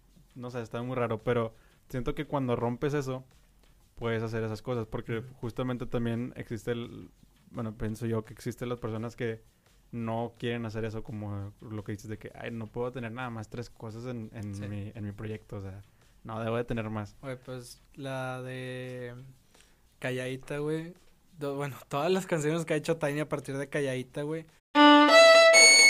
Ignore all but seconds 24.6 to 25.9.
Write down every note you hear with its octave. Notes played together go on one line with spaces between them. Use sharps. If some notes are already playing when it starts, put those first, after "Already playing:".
D4
E5
C#7